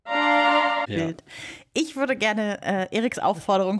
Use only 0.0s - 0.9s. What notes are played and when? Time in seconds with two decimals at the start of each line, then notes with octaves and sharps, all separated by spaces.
0.11 D4 D5 F5 A#5 C6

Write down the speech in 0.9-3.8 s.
Ja. Bild. Ich würde gerne äh, Eriks Aufforderung